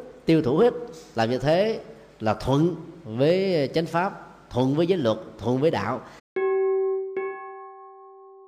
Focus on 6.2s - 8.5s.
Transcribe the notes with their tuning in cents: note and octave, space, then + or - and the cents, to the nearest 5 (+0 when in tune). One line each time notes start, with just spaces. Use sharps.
G4 -35
G4 -20